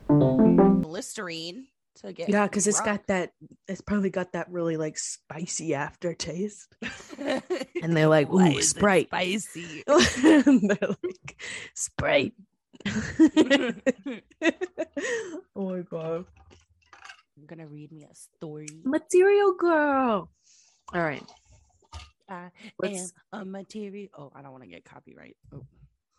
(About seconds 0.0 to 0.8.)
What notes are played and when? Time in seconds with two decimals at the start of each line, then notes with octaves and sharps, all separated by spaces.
0.09 D3
0.21 C3 C4
0.39 A3
0.45 F3
0.58 G3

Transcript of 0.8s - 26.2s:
Listerine to get Yeah, because it's got that it's probably got that really like spicy aftertaste. and And they're like, ooh, Sprite. spicy. They're like, Sprite. oh my god. I'm gonna read me a story. Material girl. All right. I Let's am a material. Oh, I don't want to get copyright. Oh.